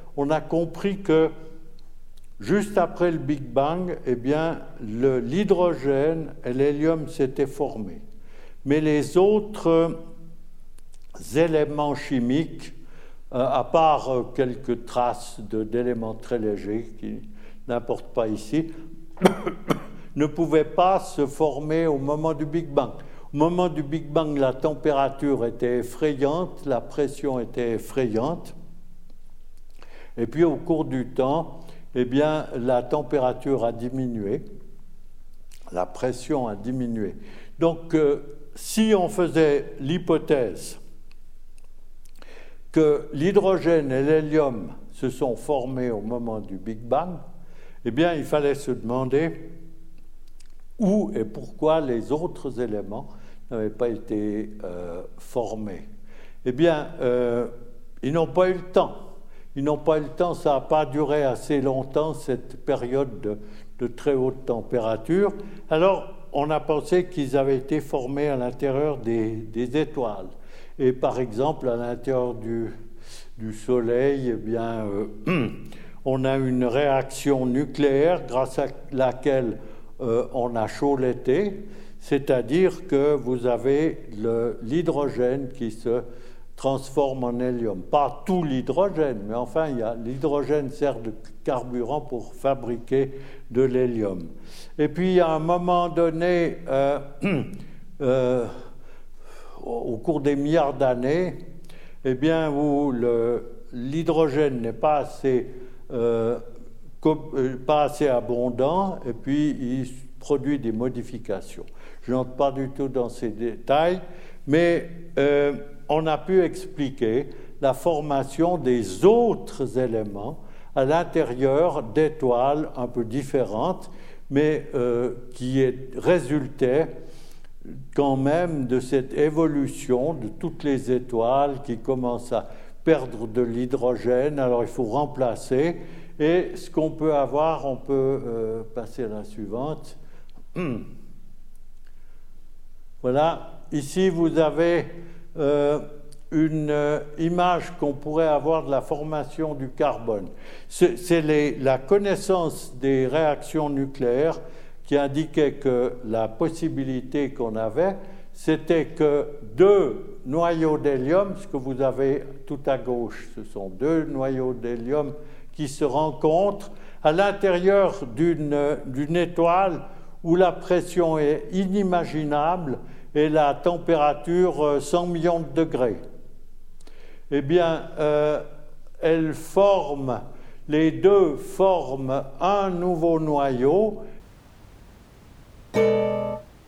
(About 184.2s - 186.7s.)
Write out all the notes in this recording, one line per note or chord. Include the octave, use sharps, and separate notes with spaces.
B2 G#3 A4 D5